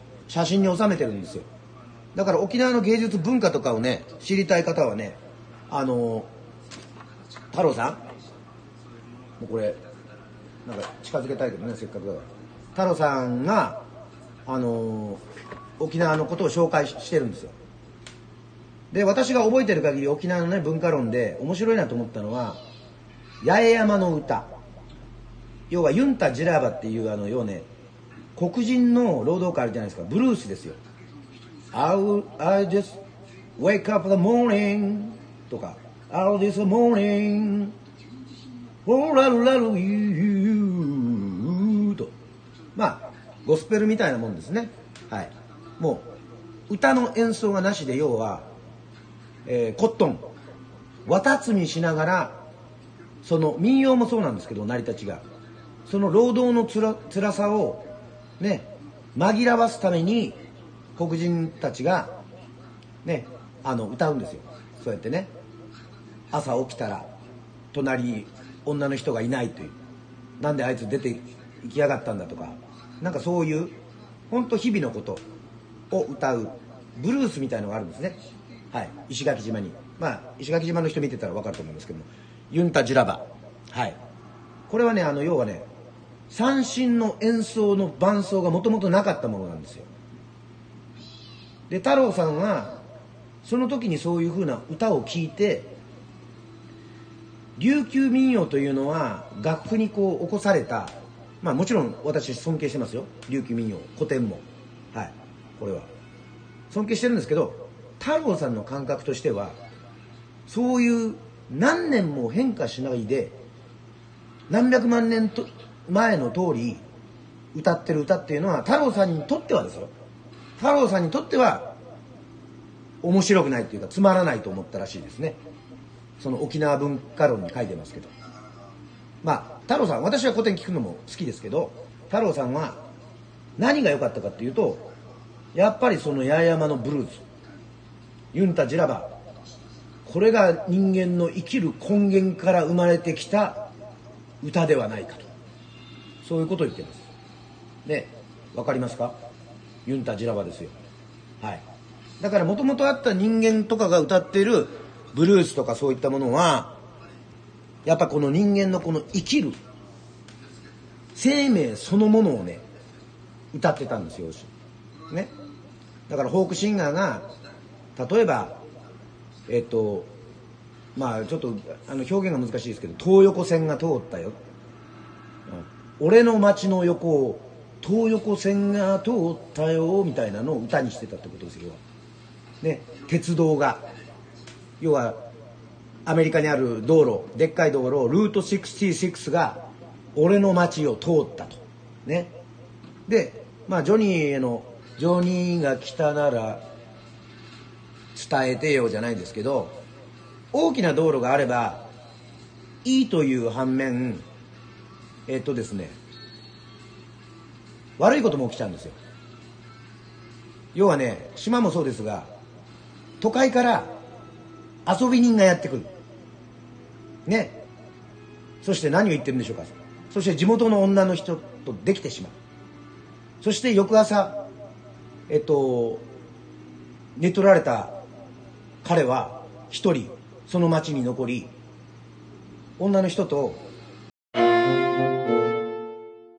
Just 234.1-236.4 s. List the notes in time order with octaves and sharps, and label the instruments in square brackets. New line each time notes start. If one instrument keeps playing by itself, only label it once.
[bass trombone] A#2 [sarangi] F4
[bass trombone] C3
C3
[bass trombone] A#2 [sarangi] A4